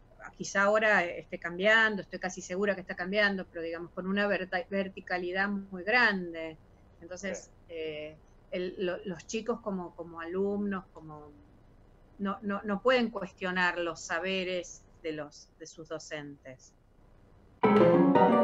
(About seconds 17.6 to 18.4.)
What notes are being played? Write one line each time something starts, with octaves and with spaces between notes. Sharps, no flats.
B1 G#3 A4 G5 B5
E3 F3 F4 C5
F#3 C#4
F#3 G3 B3 B4 D#5 A#5
A#3 D5